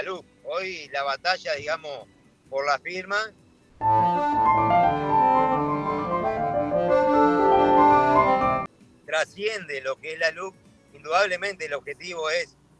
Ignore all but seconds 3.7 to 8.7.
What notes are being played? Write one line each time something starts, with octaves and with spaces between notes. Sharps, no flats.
A2 A5
F3
D4
A2 A5
A2 C6
D6
F3 F5
D3 G5
G3
A5
C4
D3 C6
D3 D6
G3 C6
D3 C6
D6
F3
C6
A3 G5
D3 F5
D3 D5
F3 D5
D4 C5
D4
A4
F3
F3 G4
G5
D4
A5
D4 C6
C3 D6
G3
C6
C4
C3 D6